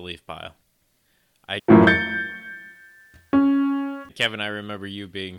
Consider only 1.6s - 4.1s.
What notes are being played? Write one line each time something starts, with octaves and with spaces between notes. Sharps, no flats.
F#2 A2 E3 F3
G6 A6 C#7
C#4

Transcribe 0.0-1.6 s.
leaf pile. I